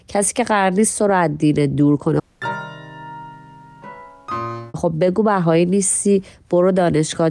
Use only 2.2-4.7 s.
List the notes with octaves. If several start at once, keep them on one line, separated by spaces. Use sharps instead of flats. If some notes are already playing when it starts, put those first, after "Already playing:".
C3 D#3 G3 A#5 F6 A6
C#4 B4 E5
A#2 D#6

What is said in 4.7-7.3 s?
خب بگو بهایی نیستی. برو دانشگاه.